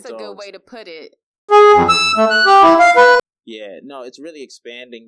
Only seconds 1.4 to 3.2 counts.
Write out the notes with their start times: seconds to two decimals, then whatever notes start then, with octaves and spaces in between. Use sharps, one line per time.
1.51 G#4
1.74 F2
1.89 E6
2.17 A3
2.30 F#6
2.45 G4
2.63 E4
2.79 F5
2.96 B4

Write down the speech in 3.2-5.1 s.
Yeah, no, it's really expanding